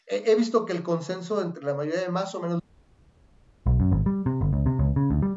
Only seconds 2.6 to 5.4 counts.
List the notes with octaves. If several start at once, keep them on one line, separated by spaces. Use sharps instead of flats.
B1
F#2
G#1
G3
C3
G1
C#2
C3
C#2
C#3
D2
G3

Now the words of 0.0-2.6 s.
He, visto que el consenso entre la mayoría de más o menos